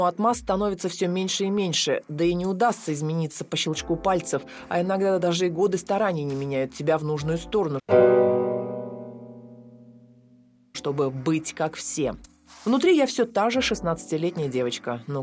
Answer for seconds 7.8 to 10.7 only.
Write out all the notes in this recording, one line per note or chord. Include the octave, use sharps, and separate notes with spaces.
B2 G3 G#3 A#3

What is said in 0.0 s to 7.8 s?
отмаз становится все меньше и меньше, да и не удастся измениться по щелчку пальцев, а иногда даже и годы стараний не меняют тебя в нужную сторону,